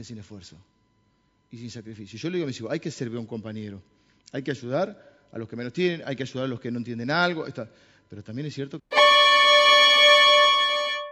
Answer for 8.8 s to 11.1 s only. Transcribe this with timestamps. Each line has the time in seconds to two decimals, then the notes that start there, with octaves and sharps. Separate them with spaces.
8.92 D5 C#6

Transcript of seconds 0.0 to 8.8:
sin esfuerzo y sin sacrificio. Yo le digo a mis hijos, hay que servir a un compañero, hay que ayudar a los que menos tienen, hay que ayudar a los que no entienden algo, pero también es cierto